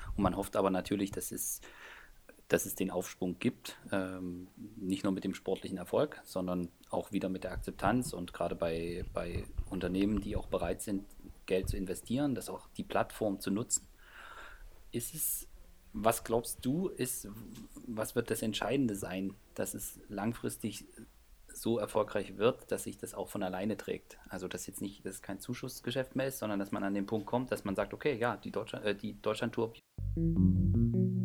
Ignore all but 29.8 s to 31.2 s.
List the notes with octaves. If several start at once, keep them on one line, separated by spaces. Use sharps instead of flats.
G1
E3
F#2
G1
A#2
F#3